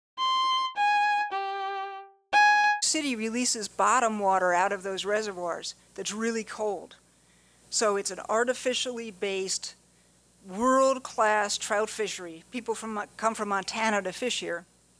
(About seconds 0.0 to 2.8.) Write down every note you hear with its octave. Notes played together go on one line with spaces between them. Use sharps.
C6
G#5
G4
G#5